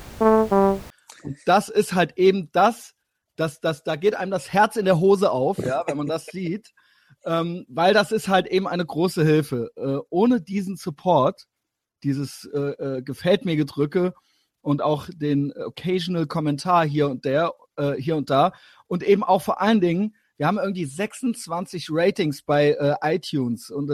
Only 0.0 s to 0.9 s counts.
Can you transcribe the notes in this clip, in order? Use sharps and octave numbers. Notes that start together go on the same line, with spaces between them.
A3
G3